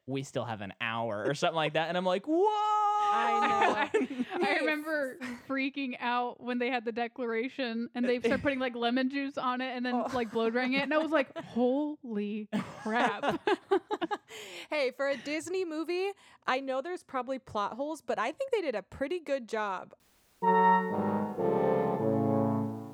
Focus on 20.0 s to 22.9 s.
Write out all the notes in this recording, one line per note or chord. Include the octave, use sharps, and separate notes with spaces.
F#3 A4 A#5
G#2 B2 D#3 G3 G#3
C#2 G#2 C3 F3 G3 A4
A2 C#3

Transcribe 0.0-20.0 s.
We still have an hour or something like that." And I'm like, "Whoa!" I know. I remember freaking out when they had the declaration and they started putting like lemon juice on it and then Oh. like blow drying it. And I was like, holy crap. Hey, for a Disney movie, I know there's probably plot holes, but I think they did a pretty good job